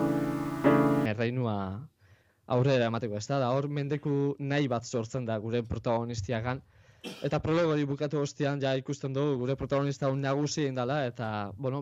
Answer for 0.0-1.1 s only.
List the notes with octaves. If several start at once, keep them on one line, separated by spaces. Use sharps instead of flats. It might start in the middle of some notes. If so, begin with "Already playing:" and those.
Already playing: C#3 E3 A3 D4
C#3 E3 A3 D4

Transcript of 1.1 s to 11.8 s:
erreinua aurrera emateko, ezta? Da hor mendeku nahi bat sortzen da gure protagonistiagan, Eta prologo bukatu ostean ja ikusten dugu gure protagonista un nagusi indala eta bueno,